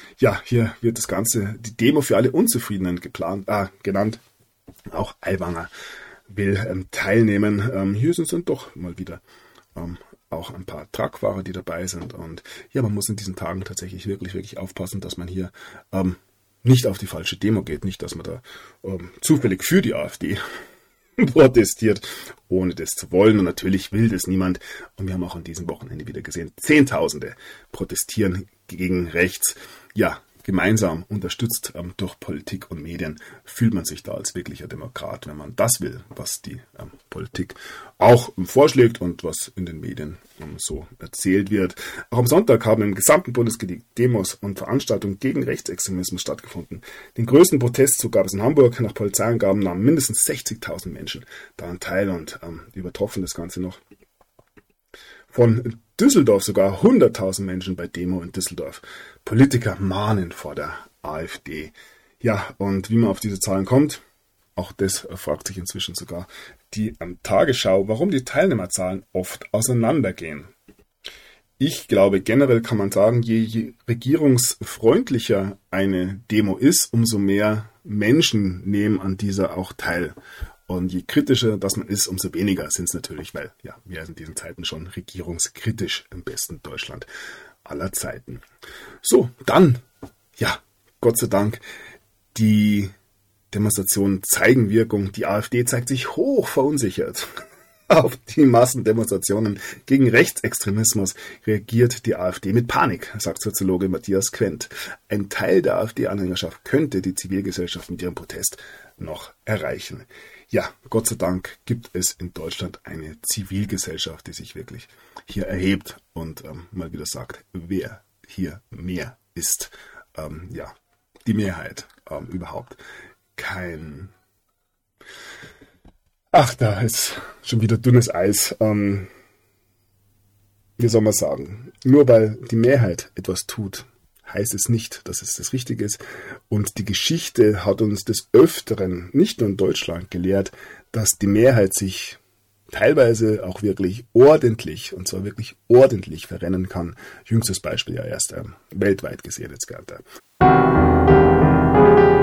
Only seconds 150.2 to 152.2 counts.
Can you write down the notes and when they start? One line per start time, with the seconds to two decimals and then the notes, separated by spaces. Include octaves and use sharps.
150.40 E1 E2 C3 D#3 F#4
150.75 E1 E2 C3 D#3
151.08 E1 E2 C3 D#3 G4
151.41 E1 E2 C3 D#3
151.74 E2 C#3 F3 G#3 B3 G#4
151.85 G4
151.97 G4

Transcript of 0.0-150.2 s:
ja, hier wird das Ganze, die Demo für alle Unzufriedenen geplant, äh, genannt. Auch Aiwanger will ähm, teilnehmen. Ähm, hier sind es dann doch mal wieder ähm, auch ein paar Truckfahrer, die dabei sind. Und ja, man muss in diesen Tagen tatsächlich wirklich, wirklich aufpassen, dass man hier ähm, nicht auf die falsche Demo geht. Nicht, dass man da ähm, zufällig für die AfD protestiert, ohne das zu wollen. Und natürlich will das niemand. Und wir haben auch an diesem Wochenende wieder gesehen, Zehntausende protestieren gegen rechts. Ja, gemeinsam unterstützt ähm, durch Politik und Medien, fühlt man sich da als wirklicher Demokrat, wenn man das will, was die ähm, Politik auch ähm, vorschlägt und was in den Medien ähm, so erzählt wird. Auch am Sonntag haben im gesamten Bundesgebiet Demos und Veranstaltungen gegen Rechtsextremismus stattgefunden. Den größten Protestzug gab es in Hamburg. Nach Polizeiangaben nahmen mindestens 60.000 Menschen daran teil und ähm, übertroffen das Ganze noch von Düsseldorf sogar 100.000 Menschen bei Demo in Düsseldorf. Politiker mahnen vor der AfD. Ja, und wie man auf diese Zahlen kommt, auch das fragt sich inzwischen sogar die ähm, Tagesschau, warum die Teilnehmerzahlen oft auseinandergehen. Ich glaube, generell kann man sagen, je regierungsfreundlicher eine Demo ist, umso mehr Menschen nehmen an dieser auch teil. Und je kritischer das man ist, umso weniger sind es natürlich, weil ja, wir sind in diesen Zeiten schon regierungskritisch im besten Deutschland aller Zeiten. So, dann, ja, Gott sei Dank, die Demonstrationen zeigen Wirkung. Die AfD zeigt sich hoch verunsichert. Auf die Massendemonstrationen gegen Rechtsextremismus reagiert die AfD mit Panik, sagt Soziologe Matthias Quent. Ein Teil der AfD-Anhängerschaft könnte die Zivilgesellschaft mit ihrem Protest noch erreichen. Ja, Gott sei Dank gibt es in Deutschland eine Zivilgesellschaft, die sich wirklich hier erhebt und ähm, mal wieder sagt, wer hier mehr ist. Ähm, ja, die Mehrheit ähm, überhaupt kein Ach, da ist schon wieder dünnes Eis. Ähm, wie soll man sagen? Nur weil die Mehrheit etwas tut, heißt es nicht, dass es das Richtige ist. Und die Geschichte hat uns des Öfteren, nicht nur in Deutschland, gelehrt, dass die Mehrheit sich teilweise auch wirklich ordentlich, und zwar wirklich ordentlich verrennen kann. Jüngstes Beispiel ja erst ähm, weltweit gesehen jetzt während der